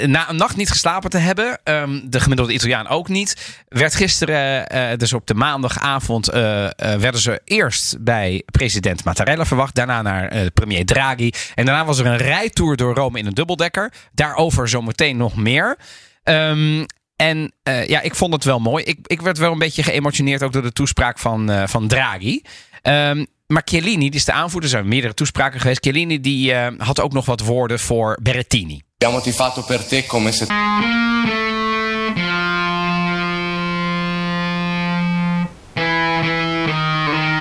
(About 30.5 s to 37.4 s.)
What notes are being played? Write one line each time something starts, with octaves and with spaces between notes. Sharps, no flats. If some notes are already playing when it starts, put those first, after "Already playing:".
Already playing: G#3
A#3
A3
F3
E3
E3
D#3
D3
D#3